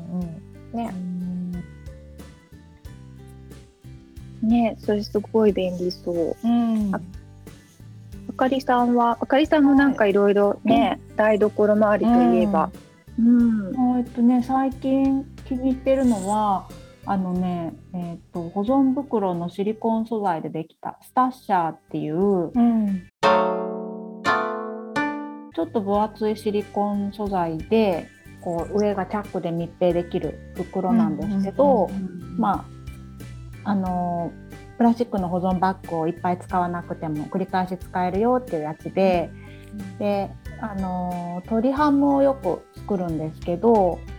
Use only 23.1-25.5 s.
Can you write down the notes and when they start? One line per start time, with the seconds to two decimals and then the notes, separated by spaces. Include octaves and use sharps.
23.23 F#3 A3 D#4 C5 F5
24.25 A3 B3 F4 D5
24.96 D4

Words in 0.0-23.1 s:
うん。うん。ね、ねそれすごい便利そう。うん。ああかりさん。はあかりさん。もなん。かいろいろね、台所周りといえば。うん。えっとね最近気に入ってるのはあのねえっと保存袋のシリコン素材でできたスタッシャーっていううん。